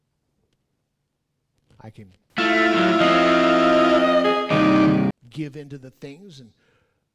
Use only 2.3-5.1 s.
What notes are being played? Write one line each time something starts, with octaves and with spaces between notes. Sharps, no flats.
A3 E4 F4
A2 F#3
F3 C4 D#5
G#4
G2 C3 D#3 D#4 D5